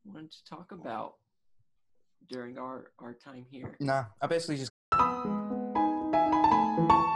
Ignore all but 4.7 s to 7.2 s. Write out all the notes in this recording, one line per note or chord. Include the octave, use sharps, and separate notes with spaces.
E6
B3 B5 D#6
G#3
B3
D#4 G#5 B5
D#4
E5 G#5
D#4
G#5 B5
A5
A3 G#5 B5
E3
A5 C#6